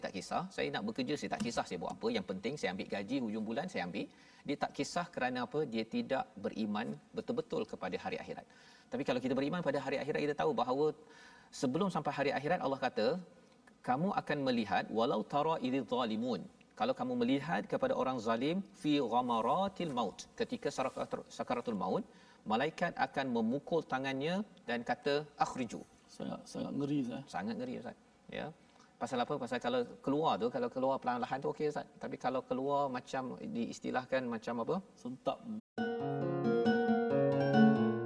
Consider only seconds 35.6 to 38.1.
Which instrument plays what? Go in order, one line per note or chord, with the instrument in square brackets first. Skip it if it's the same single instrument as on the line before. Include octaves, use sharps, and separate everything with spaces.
[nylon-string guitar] A#3 F#5
C#3
F3
A#3
A#3 F#5
A#3
C#3
C#3
G5
A3 F#5
A#2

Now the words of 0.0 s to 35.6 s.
tak kisah. Saya nak bekerja saya tak kisah saya buat apa. Yang penting saya ambil gaji hujung bulan saya ambil. Dia tak kisah kerana apa? Dia tidak beriman betul-betul kepada hari akhirat. Tapi kalau kita beriman pada hari akhirat kita tahu bahawa sebelum sampai hari akhirat Allah kata kamu akan melihat walau tara idzal zalimun. Kalau kamu melihat kepada orang zalim fi ghamaratil maut. Ketika sakaratul maut malaikat akan memukul tangannya dan kata akhriju. Sangat sangat ngeri Ustaz. Sangat ngeri Ustaz. Ya. Pasal apa? Pasal kalau keluar tu kalau keluar perlahan-lahan tu okey Ustaz. Tapi kalau keluar macam diistilahkan macam apa? Sentap.